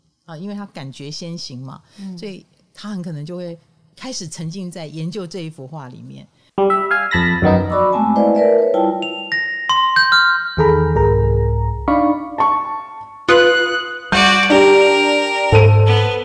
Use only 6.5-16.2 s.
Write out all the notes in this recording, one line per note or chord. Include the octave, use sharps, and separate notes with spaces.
G3
E5
F5 G#5 F6
F2 A5 B5 A#6
F#2 D#3 B3 D#4
F#4 D5 B5 C#6 D6 E6
G#3 A3 B3 C4 G#5 A5
E4 B4 C5 D5 D#5 F5
A#4 B4 D5 E5
B4 C#5
G3 E4 F4 G5 A5
F7
A#6
C6
G6
F6
E2 D#3 G#4 A4 A#5 B5
C2 G#2 G#4 A#4 A#5
D4 D#4 D5 F5 B5 C#6
A5 C#6
F4 B4 D#6 F#6 C7 C#7
G3 F#4 D5 G6
D4 G4 A#4
G#2 A4 C5 D#7
B3